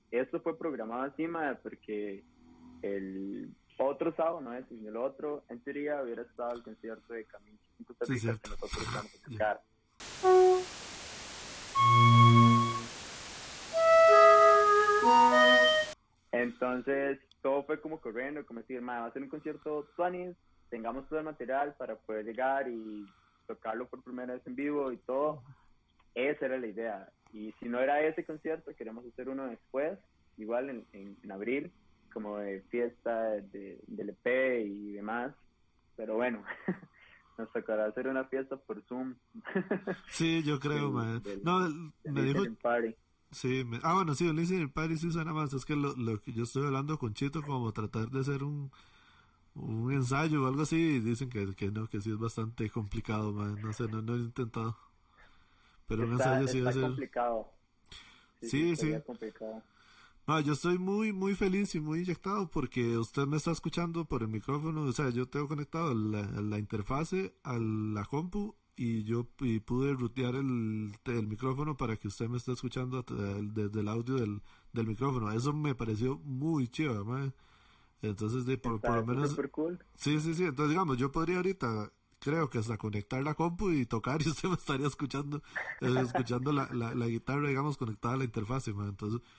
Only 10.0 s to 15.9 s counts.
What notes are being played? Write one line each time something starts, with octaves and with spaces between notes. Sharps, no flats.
F#4
A#2 C#6
E5
G#4
B3 A#5
D#5